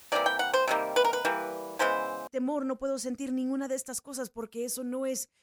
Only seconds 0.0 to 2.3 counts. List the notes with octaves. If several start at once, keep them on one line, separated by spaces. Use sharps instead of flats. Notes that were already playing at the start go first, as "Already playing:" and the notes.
C3 E3 G3 A#3 D5
G5
F#5
C5
C3 D#3 G3 A#3
B4
A#4
B4
E3 G3 A#3
C#3 E3 G#3 B3 C5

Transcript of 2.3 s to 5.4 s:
temor, no puedo sentir ninguna de estas cosas porque eso no es